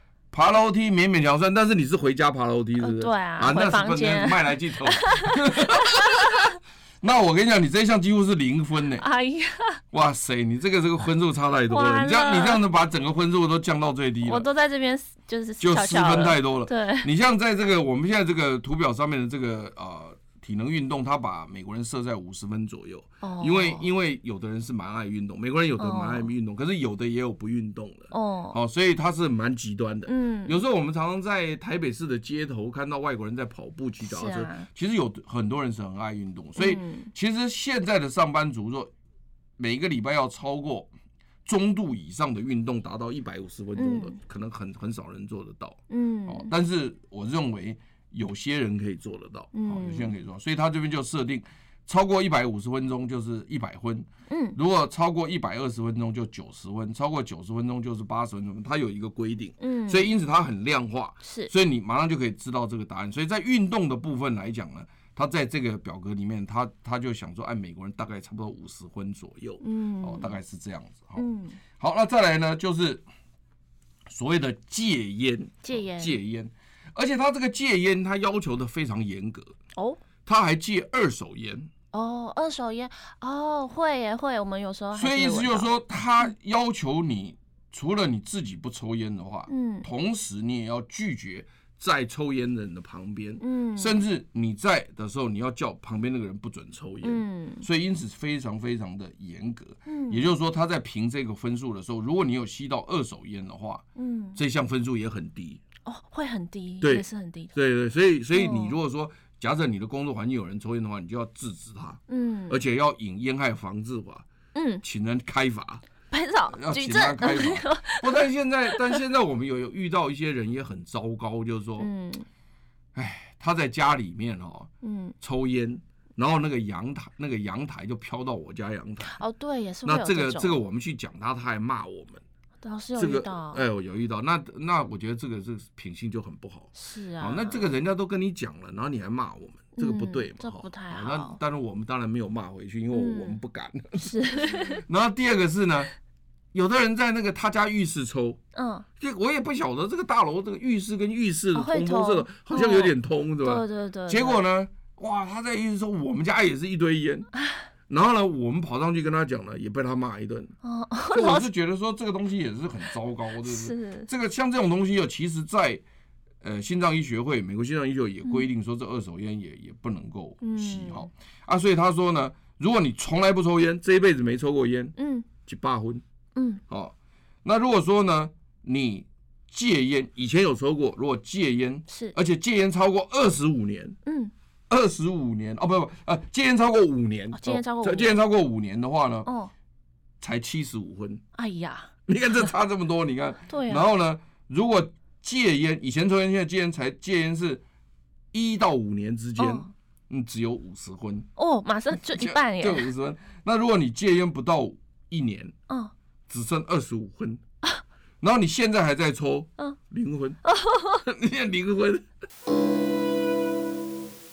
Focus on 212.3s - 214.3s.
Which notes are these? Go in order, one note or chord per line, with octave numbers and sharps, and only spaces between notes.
C#2 D4 E4 B4